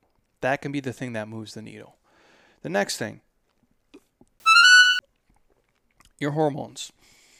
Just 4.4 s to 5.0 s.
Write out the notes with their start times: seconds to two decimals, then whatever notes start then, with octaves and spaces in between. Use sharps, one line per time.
4.46 E6
4.55 F6
4.63 F#6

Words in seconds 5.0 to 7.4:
your hormones.